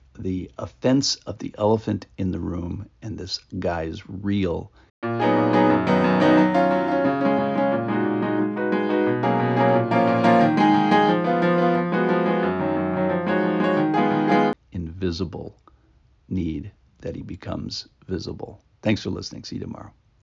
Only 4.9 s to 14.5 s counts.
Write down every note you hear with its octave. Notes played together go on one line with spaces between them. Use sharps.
A#2
F#3 B3 D#4 G#4
A#2
F#3 B3 D#4 G#4
F#2
D#3 F#3 B3 D#4
F#2
D#3 F#3 B3 D#4
F#3
C#4 F4
F#3
C#4 F4
C#3
G#3 C#4
C#3
G#3 C#4
A#2
G#3 D#4 F#4
A#2
G#3 D#4 F#4
G#3
D#4 F#4 B4
G#3
D#4 F#4 B4
B2
F#3 A#3 C#4 G#4
B2
F#3 A#3 C#4 G#4
A#2
F3 A#3 C#4 F4
A#2
F3 A#3 C#4 F4
D#3
G#3 D#4 G#4
D#3
G#3 D#4 G#4
F3
B3 F4
F3
B3 F4
F3
G#3 B3 F#4
F3
G#3 B3 F#4
F#2
D#3 F#3
F#2
D#3 F#3
F3
G#3 D#4 F#4 C#5
F3
G#3 D#4 F#4 C#5
D#3
G#3 B3 F4 G#4
D#3
G#3 B3 F4 G#4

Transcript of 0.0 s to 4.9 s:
the offense of the elephant in the room and this guy's real